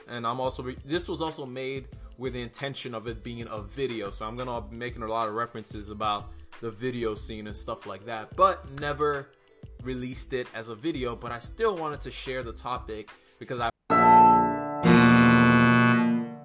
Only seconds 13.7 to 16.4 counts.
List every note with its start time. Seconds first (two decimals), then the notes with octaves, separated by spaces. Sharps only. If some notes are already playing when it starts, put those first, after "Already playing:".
13.90 A#1 D3 E5
14.83 E2 B2 F3 A#3 F4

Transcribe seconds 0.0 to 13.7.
And I'm also, re- this was also made with the intention of it being a video. So I'm going to be making a lot of references about the video scene and stuff like that, but never released it as a video, but I still wanted to share the topic because I